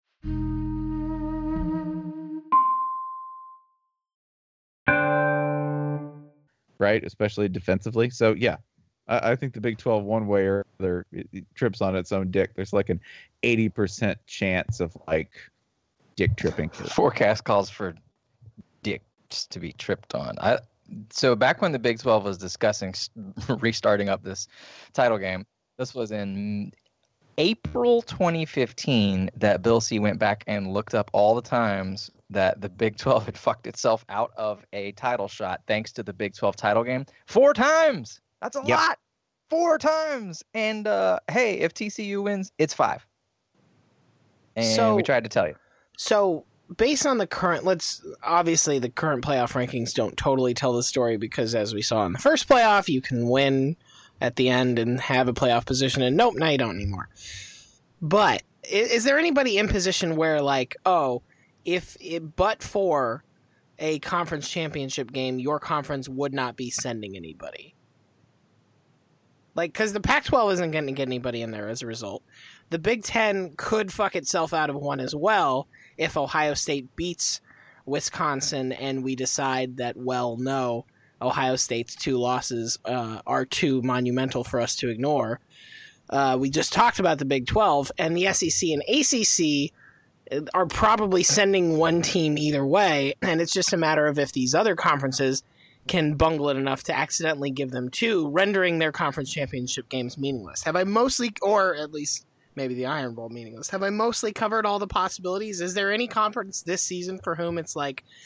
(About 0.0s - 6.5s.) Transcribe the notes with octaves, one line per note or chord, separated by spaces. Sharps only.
E1 D#4
E3 F3
C6
D3 D4 C5 G5 F#6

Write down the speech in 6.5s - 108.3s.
right? Especially defensively. So yeah, I, I think the Big 12 one way or other it, it trips on its own dick. There's like an 80% chance of like dick tripping. Forecast calls for dicks to be tripped on. I so back when the Big 12 was discussing restarting up this title game, this was in April 2015 that Bill C went back and looked up all the times that the Big 12 had fucked itself out of a title shot thanks to the Big 12 title game. Four times. That's a Yep. lot. Four times. And uh, hey, if TCU wins, it's five. And So- we tried to tell you. So, based on the current, let's obviously the current playoff rankings don't totally tell the story because, as we saw in the first playoff, you can win at the end and have a playoff position, and nope, now you don't anymore. But is there anybody in position where, like, oh, if it, but for a conference championship game, your conference would not be sending anybody? Like, because the Pac 12 isn't going to get anybody in there as a result. The Big Ten could fuck itself out of one as well if Ohio State beats Wisconsin and we decide that, well, no, Ohio State's two losses uh, are too monumental for us to ignore. Uh, we just talked about the Big 12, and the SEC and ACC are probably sending one team either way, and it's just a matter of if these other conferences can bungle it enough to accidentally give them two, rendering their conference championship games meaningless. Have I mostly, or at least maybe the Iron Bowl meaningless, have I mostly covered all the possibilities? Is there any conference this season for whom it's like,